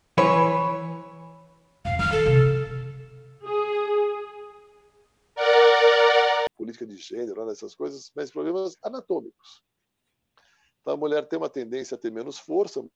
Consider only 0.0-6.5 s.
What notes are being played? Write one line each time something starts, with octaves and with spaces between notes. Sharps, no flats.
E3 B4 C#5
F2 A#2 F5
D3 D#3 F6
A4
C3
G#4
A#4 D5 F#5